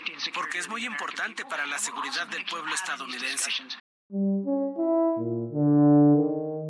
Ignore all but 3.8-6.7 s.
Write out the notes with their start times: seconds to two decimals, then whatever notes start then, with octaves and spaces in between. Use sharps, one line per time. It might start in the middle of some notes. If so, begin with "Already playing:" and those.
4.12 G3
4.46 C#4
4.77 E4
5.18 A#2
5.52 D3
6.16 D#3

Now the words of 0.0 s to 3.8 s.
porque es muy importante para la seguridad del pueblo estadounidense.